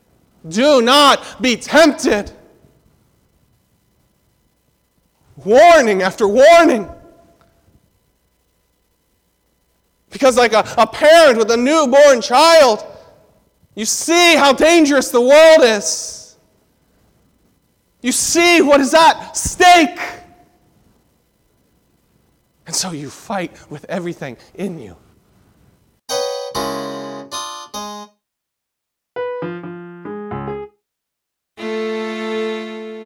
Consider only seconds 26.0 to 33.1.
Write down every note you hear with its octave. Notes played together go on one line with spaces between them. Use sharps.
B4 C#5 D#5 F#5 G5 A#5
C#3 F3 G#3 E4 F#4 A#4
D4 F4 D#6
G#3 D#5
B4
F3
F3
G#3
C#2
G#4
A3 F4 A4